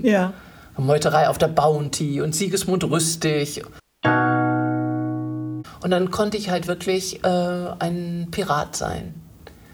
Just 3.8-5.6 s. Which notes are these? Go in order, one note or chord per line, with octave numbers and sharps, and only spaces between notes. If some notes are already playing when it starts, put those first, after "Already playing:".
B2 D#4 F#5 F6 G#6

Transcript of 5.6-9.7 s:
Und dann konnte ich halt wirklich äh, ein Pirat sein.